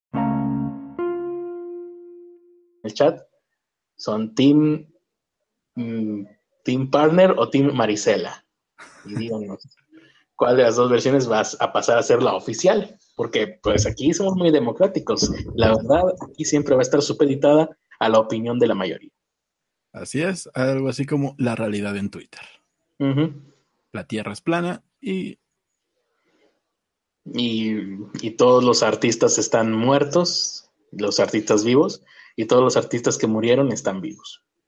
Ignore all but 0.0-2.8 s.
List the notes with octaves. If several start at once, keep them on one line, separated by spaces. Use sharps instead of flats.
C#2 A3 C#4 C#5 F5 A#5
F4